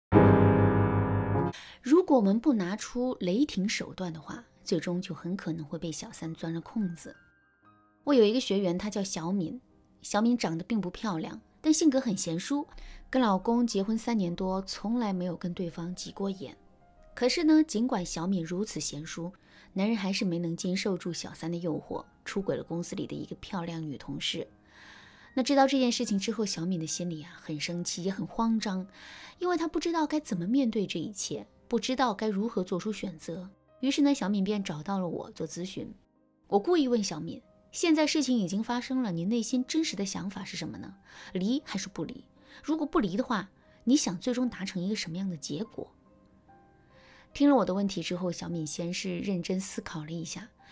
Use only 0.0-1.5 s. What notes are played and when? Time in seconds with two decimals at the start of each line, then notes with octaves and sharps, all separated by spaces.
0.12 G#1 G2 E3 G#3 C4
1.35 C#3 F3